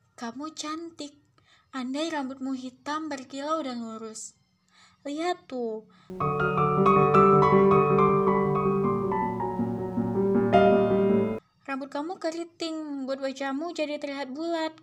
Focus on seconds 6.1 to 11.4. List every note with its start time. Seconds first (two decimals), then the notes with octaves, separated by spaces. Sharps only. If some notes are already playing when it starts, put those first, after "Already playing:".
Already playing: F#3
6.20 D3 C#6 D#6
6.39 F#3 D#6 F6
6.57 D3 D6 E6
6.77 G3
6.86 C#6 D#6
6.96 D3
7.14 G3 D6 E6
7.33 D3
7.42 B5 C#6
7.52 G3
7.71 D3 C#6 D#6
7.90 G3
7.98 C6 D6
8.09 D3
8.27 G3 B5 C#6
8.45 D3
8.55 C#6 D#6
8.65 G3
8.84 A#2 C6 D6
9.02 F#3
9.12 A5 B5
9.22 A#2
9.40 F#3 G#5 A#5
9.59 A#2
9.78 F#3
9.97 A#2
10.15 G3
10.35 A#2
10.53 G3 D#5 F5
10.72 A#2
10.90 G3
11.09 A2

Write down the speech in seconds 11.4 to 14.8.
rambut kamu keriting, membuat wajahmu jadi terlihat bulat.